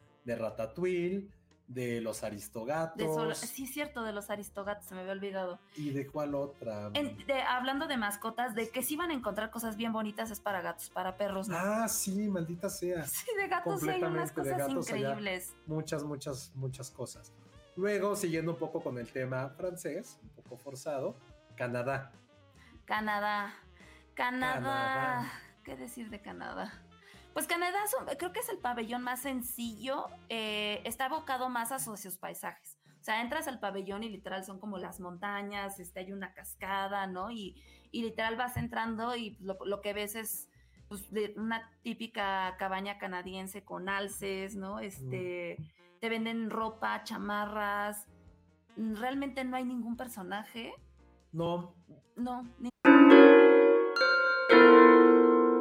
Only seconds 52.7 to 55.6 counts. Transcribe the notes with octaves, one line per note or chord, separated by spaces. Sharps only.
C#4 D4 E4 C5
F#4 A#4 C#5
C5 F6
B3 E4 F4 A4 A#4 C5